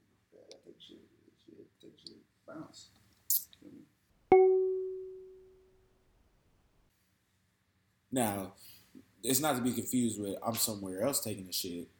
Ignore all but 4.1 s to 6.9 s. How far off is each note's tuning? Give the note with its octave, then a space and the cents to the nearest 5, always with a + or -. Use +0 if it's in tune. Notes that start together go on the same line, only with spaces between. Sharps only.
F#4 +25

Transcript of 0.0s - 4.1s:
yeah, take shit, shit, take shit, bounce.